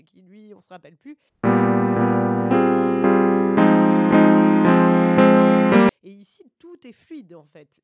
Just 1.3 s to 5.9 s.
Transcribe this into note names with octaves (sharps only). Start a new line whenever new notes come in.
A#2 G3 B3
A#2 G3 B3
G3 C4 F4 G#4
G3 C4 F4 G#4
F3 G#3 C4 D#4
F3 G#3 C4 D#4
F3 G#3 C4
F3 G#3 C4
G3 A#3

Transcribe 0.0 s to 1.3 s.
qui lui, on se rappelle plus.